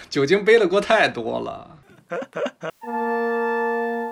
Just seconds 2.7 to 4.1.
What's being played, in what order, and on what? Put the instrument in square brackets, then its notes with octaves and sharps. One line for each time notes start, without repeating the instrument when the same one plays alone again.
[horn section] A#3 A5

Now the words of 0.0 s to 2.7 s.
酒精背的锅太多了。